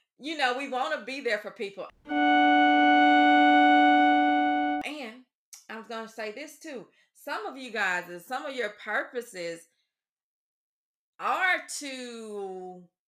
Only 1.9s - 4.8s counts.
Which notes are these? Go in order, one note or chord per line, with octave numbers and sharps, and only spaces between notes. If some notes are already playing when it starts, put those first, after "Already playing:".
D4 F#5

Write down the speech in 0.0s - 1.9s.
you know, we want to be there for people.